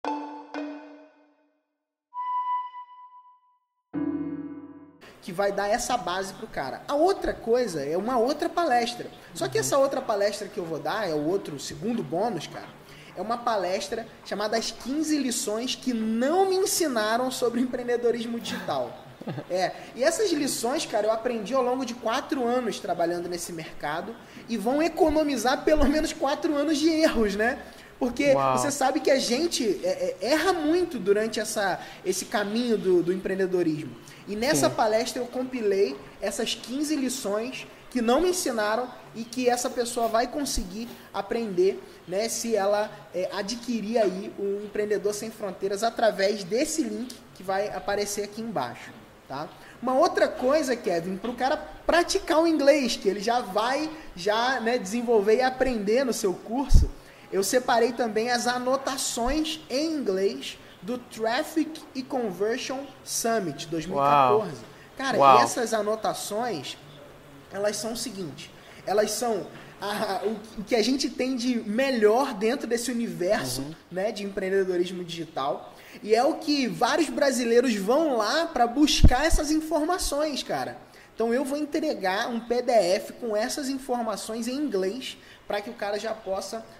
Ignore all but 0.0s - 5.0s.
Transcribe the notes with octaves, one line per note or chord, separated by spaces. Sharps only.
D4 A5
D4 D#5
B5
F#2 D3 E3